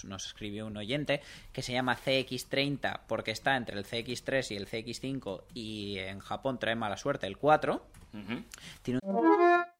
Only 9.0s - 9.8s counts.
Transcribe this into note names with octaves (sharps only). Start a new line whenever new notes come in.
G3
A#3
E4
G#4
F4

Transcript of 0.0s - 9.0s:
nos escribió un oyente, que se llama CX30 porque está entre el CX3 y el CX5 y en Japón trae mala suerte el 4. Ujú. Tiene